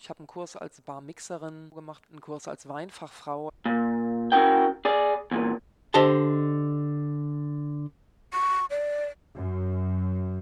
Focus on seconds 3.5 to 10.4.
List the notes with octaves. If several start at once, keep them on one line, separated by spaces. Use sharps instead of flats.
A#2
C#4 E4 F#4 A#4 G5
G#4 D5
E2 A#2
D3 G4 C5 D#5 A5
C#6
D5
F#2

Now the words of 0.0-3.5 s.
Ich habe einen Kurs als Barmixerin gemacht, einen Kurs als Weinfachfrau.